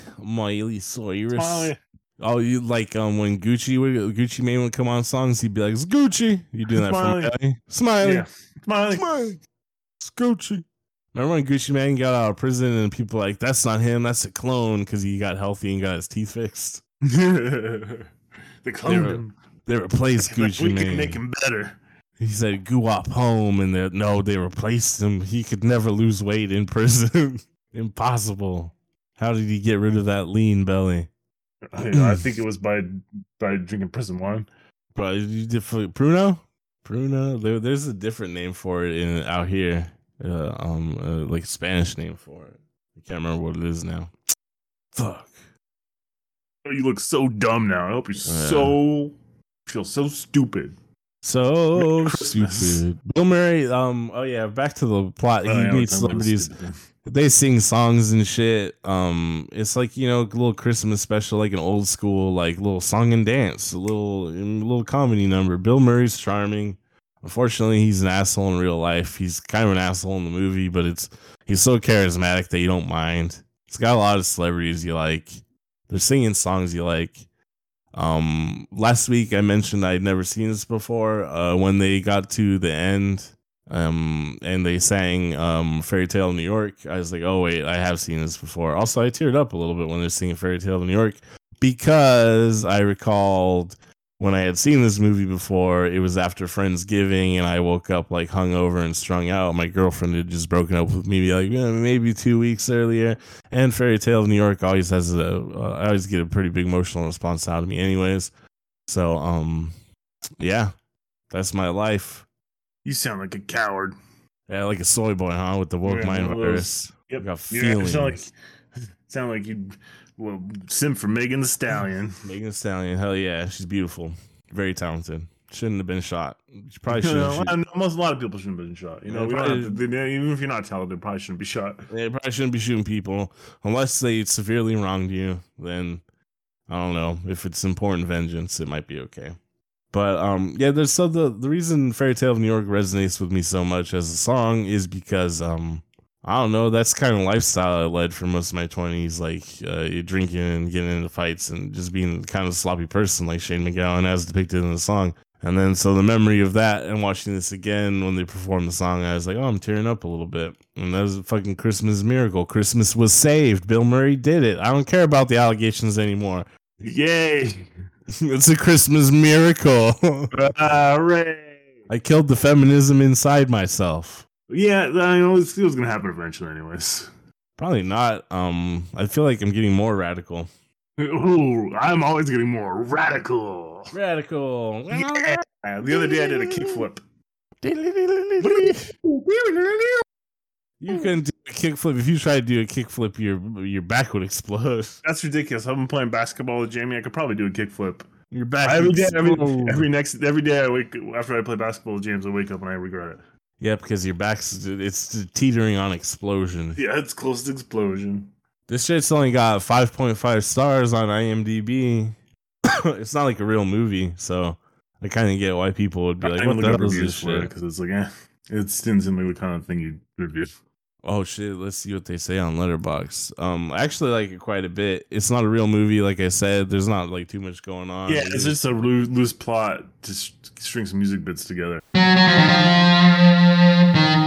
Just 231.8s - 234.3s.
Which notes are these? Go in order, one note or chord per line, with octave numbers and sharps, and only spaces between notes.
F#3
F#3
F3
D#3
F3
D#3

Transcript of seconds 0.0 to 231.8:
Miley Cyrus. Smiley. Oh, you like um when Gucci would Gucci Mane would come on songs, he'd be like, "It's Gucci." You doing that Smiley. for Miley? Smiley. Yeah, Smiley. Smiley. It's Gucci. Remember when Gucci Mane got out of prison and people were like, "That's not him. That's a clone," because he got healthy and got his teeth fixed. they cloned were- him. They replaced Like, Gucci we Mane. can make him better. He said, "Go up home," and they no, they replaced him. He could never lose weight in prison. Impossible. How did he get rid of that lean belly? I, I think it was by by drinking prison wine. Bro, you did for Pruno? Pruno? There, there's a different name for it in out here. Uh, um, uh, like Spanish name for it. I can't remember what it is now. Fuck. Oh, you look so dumb now. I hope you're Yeah. so feel so stupid. So stupid. Bill Murray. Um. Oh yeah. Back to the plot. Oh, he yeah, meets we're talking about celebrities. they sing songs and shit. Um, it's like you know, a little Christmas special, like an old school, like little song and dance, a little, a little comedy number. Bill Murray's charming. Unfortunately, he's an asshole in real life. He's kind of an asshole in the movie, but it's he's so charismatic that you don't mind. It's got a lot of celebrities you like. They're singing songs you like. Um, last week I mentioned I'd never seen this before. Uh, when they got to the end, um, and they sang um Fairy Tale of New York, I was like, oh wait, I have seen this before. Also, I teared up a little bit when they're singing Fairy Tale of New York because I recalled when I had seen this movie before. It was after Friendsgiving, and I woke up like hungover and strung out. My girlfriend had just broken up with me, like maybe two weeks earlier. And Fairy Tale of New York always has a, uh, I always get a pretty big emotional response out of me, anyways. So, um, yeah, that's my life. You sound like a coward. Yeah, like a soy boy, huh? With the woke Yeah, mind virus. Yep. Got You feelings. sound like sound like you well sim for Megan Thee Stallion. Megan Thee Stallion, hell yeah, she's beautiful, very talented. Shouldn't have been shot. She probably You should know, have. well, most a lot of people shouldn't have been shot. You know, Yeah, probably- to, even if you're not talented, probably shouldn't be shot. They probably shouldn't be shooting people unless they severely wronged you. Then I don't know if it's important vengeance, it might be okay. But um, yeah, there's so the the reason Fairy Tale of New York resonates with me so much as a song is because um, I don't know, that's kind of lifestyle I led for most of my twenties, like uh, drinking and getting into fights and just being kind of a sloppy person, like Shane MacGowan as depicted in the song. And then so the memory of that and watching this again when they performed the song, I was like, oh, I'm tearing up a little bit. And that was a fucking Christmas miracle. Christmas was saved. Bill Murray did it. I don't care about the allegations anymore. Yay! it's a Christmas miracle. Hooray! I killed the feminism inside myself. Yeah, I know it was gonna happen eventually, anyways. Probably not. Um, I feel like I'm getting more radical. Ooh, I'm always getting more radical. Radical. Yeah. The other day I did a kickflip. You can do a kickflip. If you try to do a kickflip, your your back would explode. That's ridiculous. I've been playing basketball with Jamie. I could probably do a kickflip. Your back every day, every, every next every day I wake after I play basketball with James, I wake up and I regret it. Yeah, because your back's it's teetering on explosion. Yeah, it's close to explosion. This shit's only got 5.5 stars on IMDb. it's not like a real movie, so I kind of get why people would be like, "What the hell is this shit?" Because it's like, eh, it seems like the kind of thing you review. Oh shit, let's see what they say on Letterboxd. Um, I actually like it quite a bit. It's not a real movie, like I said. There's not like too much going on. Yeah, it's just a loose, loose plot to string some music bits together.